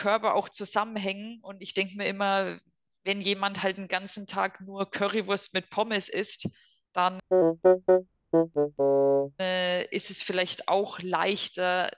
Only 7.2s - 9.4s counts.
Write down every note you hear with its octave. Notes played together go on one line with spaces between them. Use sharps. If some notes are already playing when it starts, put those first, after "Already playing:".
F#3
E3
F#3
F#3
E3
D3
C#3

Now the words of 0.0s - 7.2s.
Körper auch zusammenhängen. Und ich denke mir immer, wenn jemand halt den ganzen Tag nur Currywurst mit Pommes isst, dann